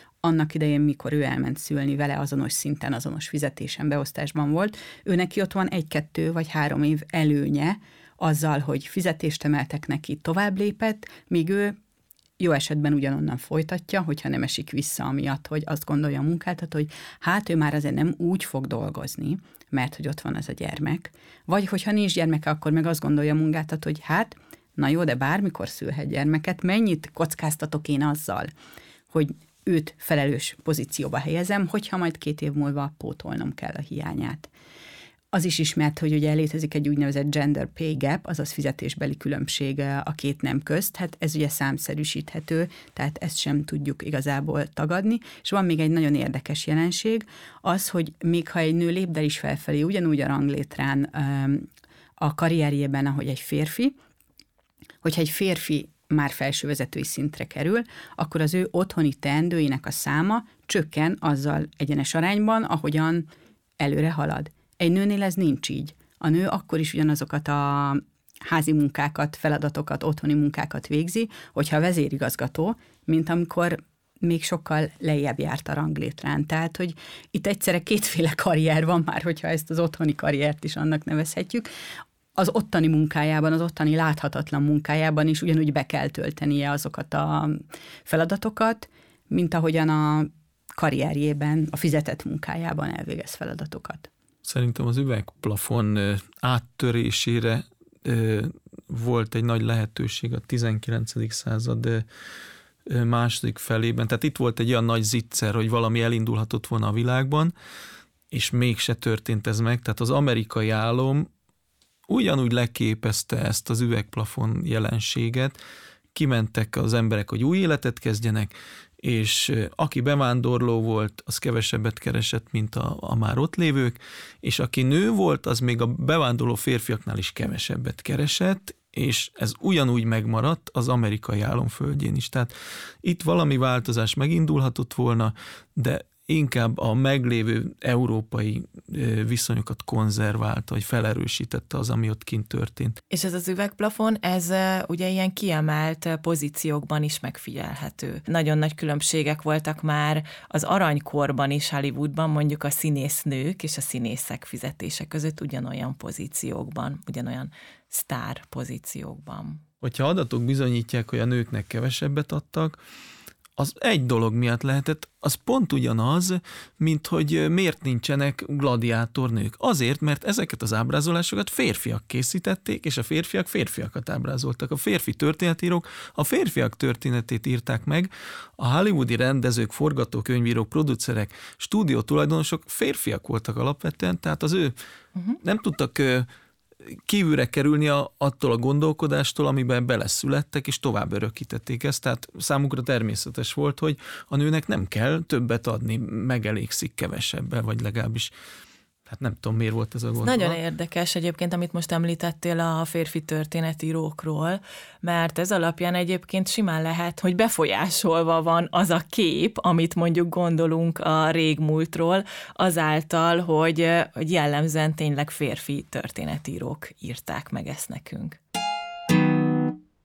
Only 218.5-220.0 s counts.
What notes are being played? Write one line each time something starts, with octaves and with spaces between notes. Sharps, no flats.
F5 G#5
D#3 F#3 B3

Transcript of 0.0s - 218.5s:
annak idején, mikor ő elment szülni vele azonos szinten, azonos fizetésen, beosztásban volt, ő neki ott van egy-kettő vagy három év előnye azzal, hogy fizetést emeltek neki, tovább lépett, míg ő jó esetben ugyanonnan folytatja, hogyha nem esik vissza amiatt, hogy azt gondolja a munkáltató, hogy hát ő már azért nem úgy fog dolgozni, mert hogy ott van az a gyermek, vagy hogyha nincs gyermeke, akkor meg azt gondolja a munkáltató, hogy hát, na jó, de bármikor szülhet gyermeket, mennyit kockáztatok én azzal, hogy őt felelős pozícióba helyezem, hogyha majd két év múlva pótolnom kell a hiányát. Az is ismert, hogy ugye létezik egy úgynevezett gender pay gap, azaz fizetésbeli különbség a két nem közt, hát ez ugye számszerűsíthető, tehát ezt sem tudjuk igazából tagadni, és van még egy nagyon érdekes jelenség, az, hogy még ha egy nő lépdel is felfelé, ugyanúgy a ranglétrán a karrierjében, ahogy egy férfi, hogyha egy férfi már felsővezetői szintre kerül, akkor az ő otthoni teendőinek a száma csökken azzal egyenes arányban, ahogyan előre halad. Egy nőnél ez nincs így. A nő akkor is ugyanazokat a házi munkákat, feladatokat, otthoni munkákat végzi, hogyha vezérigazgató, mint amikor még sokkal lejjebb járt a ranglétrán. Tehát, hogy itt egyszerre kétféle karrier van már, hogyha ezt az otthoni karriert is annak nevezhetjük az ottani munkájában, az ottani láthatatlan munkájában is ugyanúgy be kell töltenie azokat a feladatokat, mint ahogyan a karrierjében, a fizetett munkájában elvégez feladatokat. Szerintem az üvegplafon áttörésére volt egy nagy lehetőség a 19. század második felében. Tehát itt volt egy olyan nagy zicser, hogy valami elindulhatott volna a világban, és mégse történt ez meg. Tehát az amerikai álom ugyanúgy leképezte ezt az üvegplafon jelenséget, kimentek az emberek, hogy új életet kezdjenek, és aki bevándorló volt, az kevesebbet keresett, mint a, a már ott lévők, és aki nő volt, az még a bevándorló férfiaknál is kevesebbet keresett, és ez ugyanúgy megmaradt az amerikai államföldjén is. Tehát itt valami változás megindulhatott volna, de inkább a meglévő európai viszonyokat konzerválta, vagy felerősítette az, ami ott kint történt. És ez az üvegplafon, ez ugye ilyen kiemelt pozíciókban is megfigyelhető. Nagyon nagy különbségek voltak már az aranykorban is Hollywoodban, mondjuk a színésznők és a színészek fizetése között ugyanolyan pozíciókban, ugyanolyan sztár pozíciókban. Hogyha adatok bizonyítják, hogy a nőknek kevesebbet adtak, az egy dolog miatt lehetett, az pont ugyanaz, mint hogy miért nincsenek gladiátornők. Azért, mert ezeket az ábrázolásokat férfiak készítették, és a férfiak férfiakat ábrázoltak. A férfi történetírók a férfiak történetét írták meg, a hollywoodi rendezők, forgatókönyvírók, producerek, stúdió tulajdonosok férfiak voltak alapvetően, tehát az ő uh-huh. nem tudtak kívülre kerülni a, attól a gondolkodástól, amiben beleszülettek, és tovább örökítették ezt. Tehát számukra természetes volt, hogy a nőnek nem kell többet adni, megelégszik kevesebbel, vagy legalábbis Hát nem tudom, miért volt ez a gondolat. Nagyon érdekes egyébként, amit most említettél a férfi történetírókról, mert ez alapján egyébként simán lehet, hogy befolyásolva van az a kép, amit mondjuk gondolunk a régmúltról, azáltal, hogy, hogy jellemzően tényleg férfi történetírók írták meg ezt nekünk.